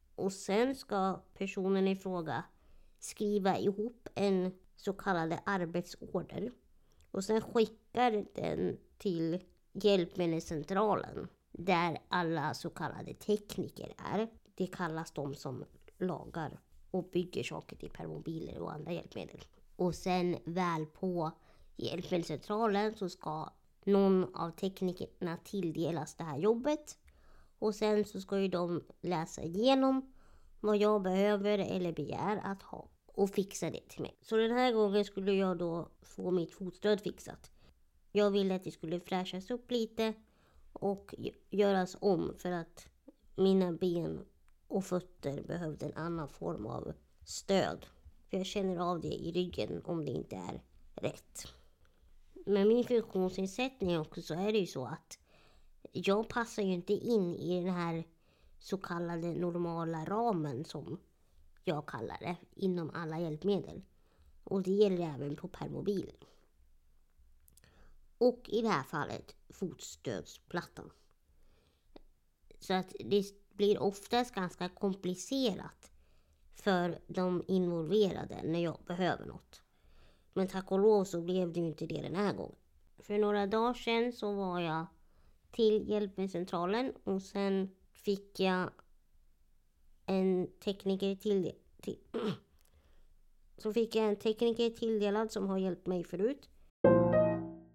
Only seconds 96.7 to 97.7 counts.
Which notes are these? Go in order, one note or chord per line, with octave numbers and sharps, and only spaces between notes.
C2 A#2 F3 C5
D#5